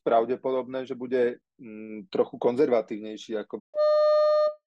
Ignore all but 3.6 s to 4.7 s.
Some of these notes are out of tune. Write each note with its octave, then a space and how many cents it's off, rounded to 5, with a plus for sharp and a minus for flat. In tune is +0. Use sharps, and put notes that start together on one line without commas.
D#5 -45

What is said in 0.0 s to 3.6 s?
pravdepodobné, že bude m, trochu konzervatívnejší ako